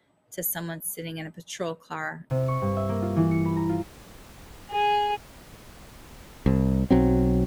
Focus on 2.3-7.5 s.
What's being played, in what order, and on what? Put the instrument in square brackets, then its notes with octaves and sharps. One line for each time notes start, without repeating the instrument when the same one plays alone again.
[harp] C3
C#6
G2
E5
A#3
F4
E3
C#7
B5
A#5
F4
[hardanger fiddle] G#4
[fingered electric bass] C2
B1 F#3 C4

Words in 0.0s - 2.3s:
to someone sitting in a patrol car